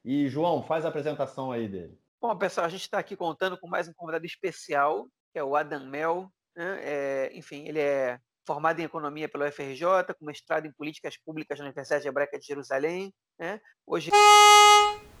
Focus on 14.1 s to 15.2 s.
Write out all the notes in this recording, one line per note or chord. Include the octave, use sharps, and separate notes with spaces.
G#4